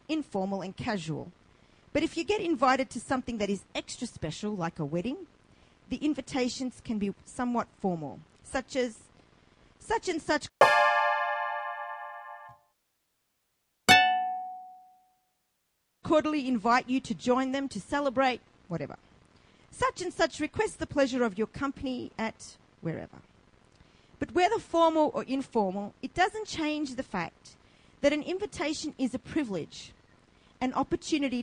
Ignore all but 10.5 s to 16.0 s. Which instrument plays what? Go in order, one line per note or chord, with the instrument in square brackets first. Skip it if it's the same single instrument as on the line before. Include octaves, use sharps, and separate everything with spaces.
[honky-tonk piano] D5 F5 G#5 A5 C6 D6
[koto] F#5 A5